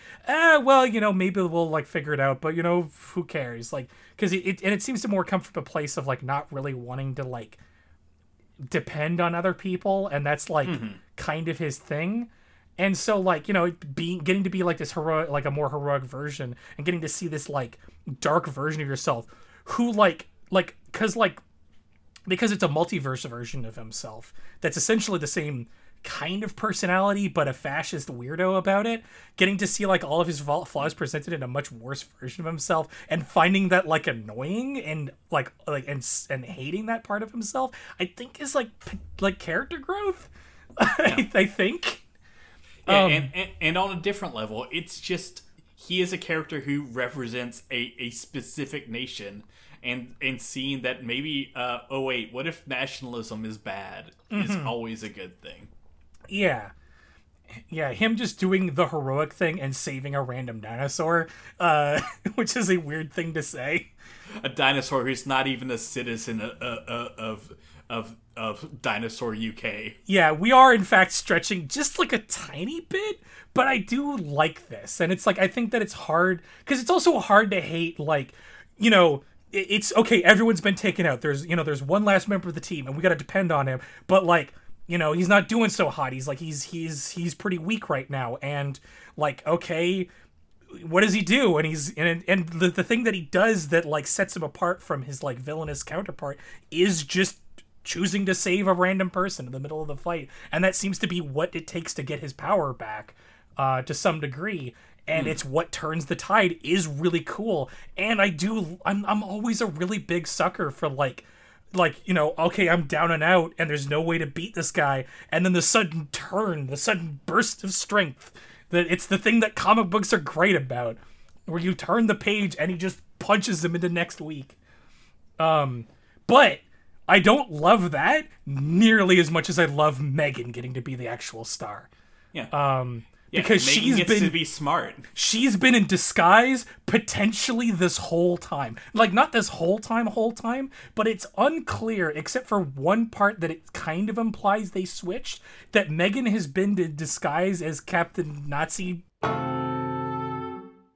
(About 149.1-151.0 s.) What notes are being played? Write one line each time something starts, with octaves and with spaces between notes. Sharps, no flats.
F#2 C3 D#3 F#3 A3 C4 F4 A4